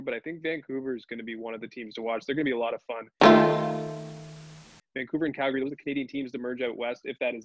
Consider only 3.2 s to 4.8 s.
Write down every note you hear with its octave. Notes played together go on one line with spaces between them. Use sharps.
D#3 A3 F4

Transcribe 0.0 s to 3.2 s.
But I think Vancouver is going to be one of the teams to watch. They're going to be a lot of fun.